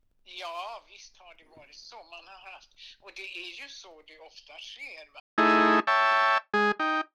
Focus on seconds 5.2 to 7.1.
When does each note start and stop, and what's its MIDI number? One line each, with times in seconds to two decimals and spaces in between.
5.38 5.80 57
5.38 5.80 63
5.38 5.80 64
5.38 5.80 68
5.87 6.38 73
5.87 6.38 76
5.87 6.38 79
5.87 6.38 81
6.54 6.72 56
6.54 6.72 68
6.80 7.01 63
6.80 7.01 79